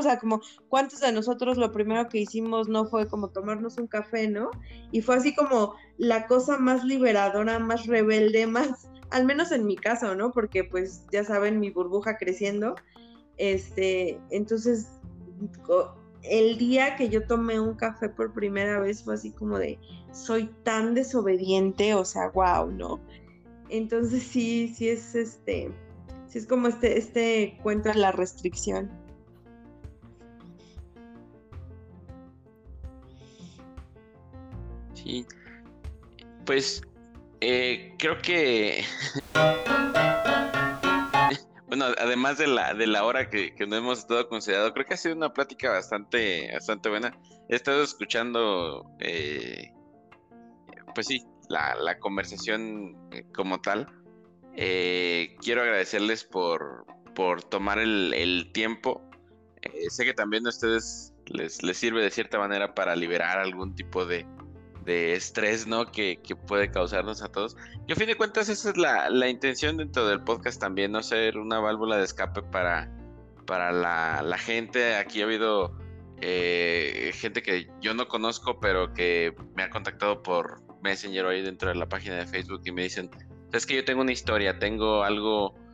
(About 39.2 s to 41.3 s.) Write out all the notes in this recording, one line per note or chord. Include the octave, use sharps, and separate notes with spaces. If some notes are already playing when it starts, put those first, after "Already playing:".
D#3 B4
A#3 C#4
D#3 E5
A#3 C#4
C#3
F#3 C#4
C#3 G#5